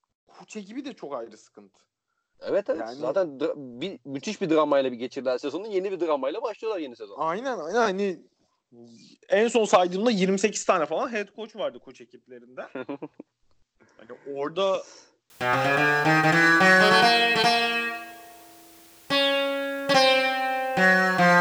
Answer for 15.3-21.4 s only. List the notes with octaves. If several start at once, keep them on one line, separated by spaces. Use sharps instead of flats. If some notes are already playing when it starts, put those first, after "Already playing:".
B2
C3
C#3
D3
D#3
D#3
E3
F#3
G#3
A3
A#3
A3
A#3
C#4
C#4
C4
F#3
F3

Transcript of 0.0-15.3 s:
koç ekibi de çok ayrı sıkıntı. Evet evet. Yani- Zaten bir, müthiş bir dramayla bir geçirdiler sezonu. Yeni bir dramayla başlıyorlar yeni sezon. Aynen aynen hani En son saydığımda 28 tane falan head coach vardı koç ekiplerinde. hani orada